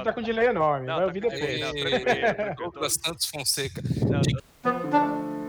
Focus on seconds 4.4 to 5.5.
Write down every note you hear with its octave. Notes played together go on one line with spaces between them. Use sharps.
F3 B3
D3
D4
A3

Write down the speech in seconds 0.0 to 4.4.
tá com delay enorme. Não, Vai tá ouvir depois. não, Douglas Santos Fonseca. Não, De não.